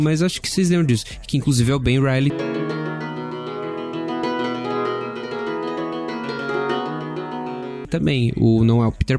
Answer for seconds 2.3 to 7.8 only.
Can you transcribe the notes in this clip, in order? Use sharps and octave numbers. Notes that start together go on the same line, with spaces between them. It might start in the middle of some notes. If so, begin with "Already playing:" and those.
Already playing: C#3 E3
A#3 C#5
D#3
D#3 A#4
F#3
B3 B4
B2
B2
G#3
E3
B3
E3
B3
B3 B4
B2
B4
B2
G#4
G#3
B2 A#4
A#3
B2 B4
A#4
A#3 G#4
A#4
E3 B4
B3 D#5
E3 C#5
B3
A#3 B4
C#3
A#4
C#3
G#4
F#3
B3 F#4
D#3
D#3
F#3
B3
C#3
C#3